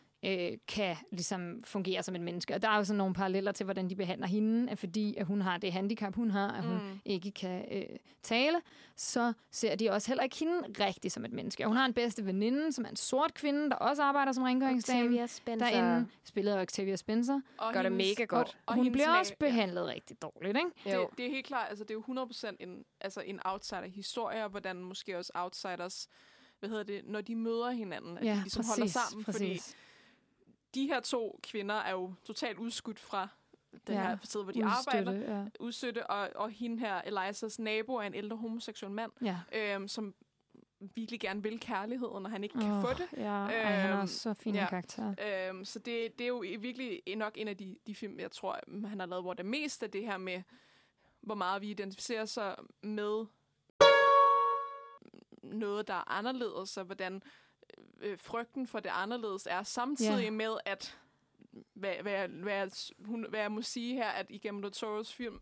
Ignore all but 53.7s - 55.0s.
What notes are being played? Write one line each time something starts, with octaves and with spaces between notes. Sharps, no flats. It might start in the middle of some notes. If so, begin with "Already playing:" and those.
A#4 C#5